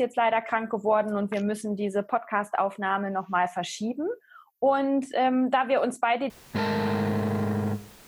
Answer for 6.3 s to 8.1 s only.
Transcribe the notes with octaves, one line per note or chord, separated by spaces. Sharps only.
G#2 G#3 A3 B3 A#4 A5